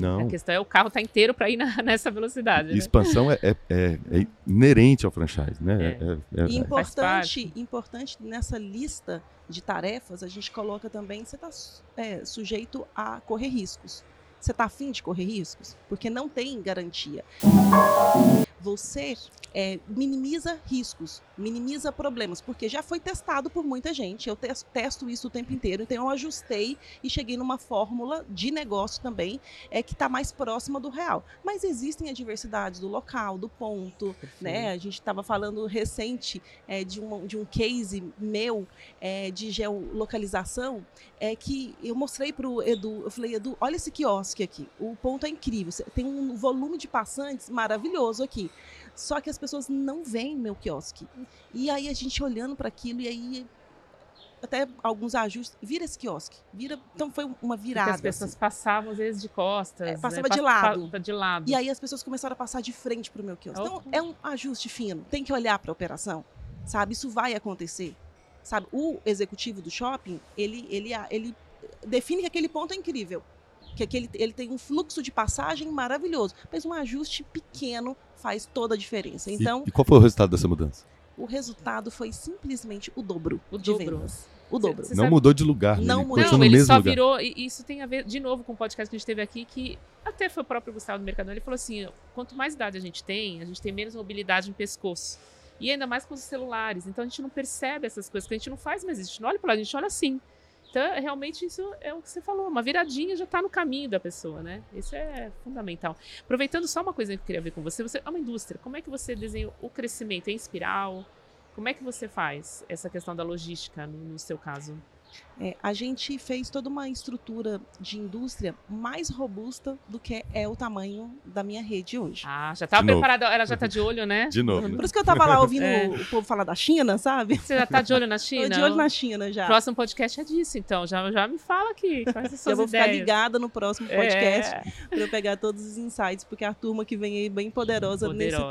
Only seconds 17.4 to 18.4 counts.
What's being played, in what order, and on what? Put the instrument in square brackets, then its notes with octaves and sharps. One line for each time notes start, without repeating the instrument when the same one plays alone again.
[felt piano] C#2 G2 E3 G3 G#3
G3 F#5
D5 D#5 C6 C#6 G#6
E5 F5 G#5
B2 F3 G3 A#3 C4
D3